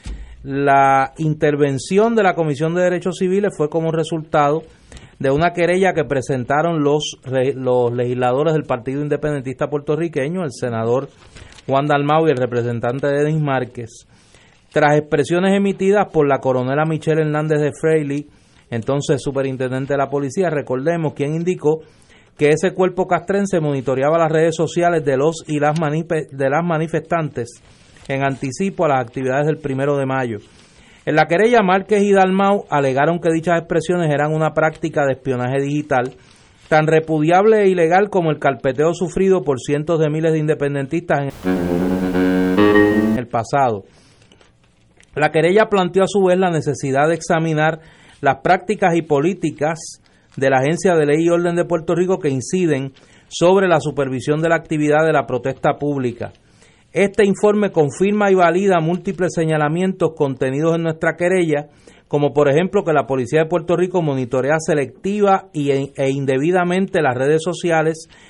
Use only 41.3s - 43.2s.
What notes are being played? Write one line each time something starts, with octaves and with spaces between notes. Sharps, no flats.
F#2
F2
F2
F#2
F#2
F#2
F#2
G#2
G#2
A2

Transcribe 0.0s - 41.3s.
La intervención de la Comisión de Derechos Civiles fue como resultado de una querella que presentaron los, legisladores del Partido Independentista puertorriqueño, el senador Juan Dalmau y el representante Denis Márquez, tras expresiones emitidas por la coronela Michelle Hernández de Freiley, entonces superintendente de la policía, recordemos, quien indicó que ese cuerpo castrense monitoreaba las redes sociales de los y las, de las manifestantes en anticipo a las actividades del primero de mayo. En la querella, Márquez y Dalmau alegaron que dichas expresiones eran una práctica de espionaje digital tan repudiable e ilegal como el carpeteo sufrido por cientos de miles de independentistas en